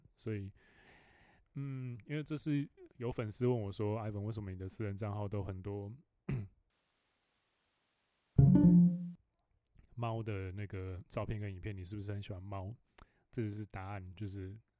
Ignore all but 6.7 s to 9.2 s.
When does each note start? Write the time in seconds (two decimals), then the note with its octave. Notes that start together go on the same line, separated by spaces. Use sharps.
8.38 C#3
8.47 F#3
8.55 D4
8.63 F3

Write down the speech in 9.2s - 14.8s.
猫的那个照片跟影片？你是不是很喜欢猫？”这就是答案，就是。